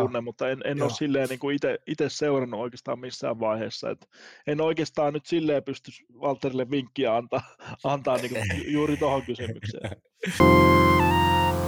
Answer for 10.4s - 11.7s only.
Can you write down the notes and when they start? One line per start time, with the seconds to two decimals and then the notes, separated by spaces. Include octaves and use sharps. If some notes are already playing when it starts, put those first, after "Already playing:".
Already playing: F2 C3 D#3 F3 G3 C6
11.00 A5
11.11 A#5